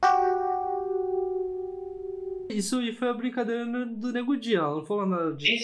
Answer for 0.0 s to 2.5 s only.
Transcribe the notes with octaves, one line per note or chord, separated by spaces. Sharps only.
F#4 G4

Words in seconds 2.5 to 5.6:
Isso aí foi a brincadeira do Nego Dia, ela não falou nada disso.